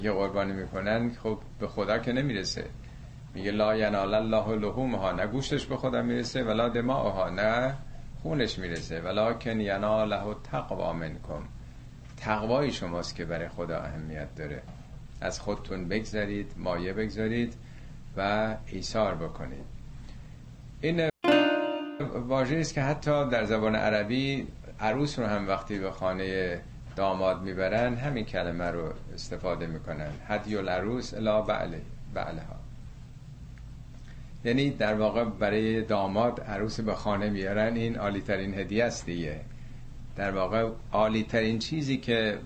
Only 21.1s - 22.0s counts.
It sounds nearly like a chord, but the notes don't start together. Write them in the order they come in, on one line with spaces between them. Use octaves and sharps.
F4 D4 D#4